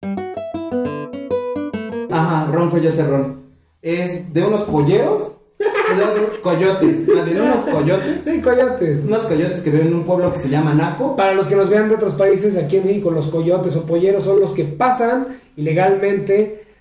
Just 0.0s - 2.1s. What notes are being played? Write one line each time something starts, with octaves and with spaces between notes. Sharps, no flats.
G3
F#4
E5
E4
B3
D3
C#4
B4
D4
A3
A#3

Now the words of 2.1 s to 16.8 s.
Ajá, ron coyote ron. Es de unos polleros, de coyotes, más bien unos coyotes, Sí, coyotes. unos coyotes que viven en un pueblo que se llama Naco. Para los que nos vean de otros países, aquí en México los coyotes o polleros son los que pasan ilegalmente